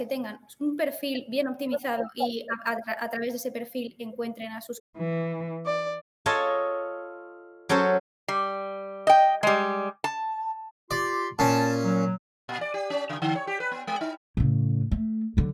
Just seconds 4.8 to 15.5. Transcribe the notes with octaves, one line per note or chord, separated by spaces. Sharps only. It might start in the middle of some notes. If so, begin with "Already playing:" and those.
E3
D5
F4 A4 C#5 D#5 G#5 A5
F#3 C#4 A4 C5 C#5
G3
D#5 G5
G3 G#3
A5
F4 G4 D5 C6
A#2 C#4 A5
F#3
A#2
D5
G4
C#4
C#3
D3
C#5
G4
B4
B3
G#3
D#4
A2 C#3
A3
D3 F#3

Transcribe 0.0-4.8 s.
Que tengan un perfil bien optimizado y a, través de ese perfil encuentren a sus